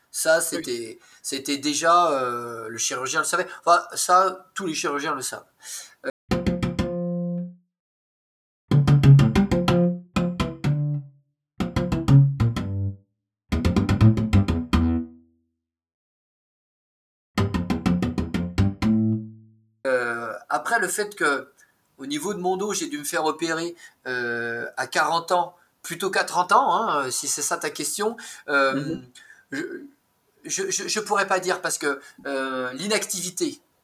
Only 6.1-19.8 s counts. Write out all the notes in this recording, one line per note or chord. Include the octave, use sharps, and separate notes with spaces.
F3
F3
F3
F3
D3
D3
C#3
A2
G3
F3
F3
F3
E3
D3
F3
F3
E3
C#3
A#2
G2
E2
F2
G2
G2
A2
A2
G2
E2
E2
G2
F2
E2
F2
E2
E2
F2
G2
A2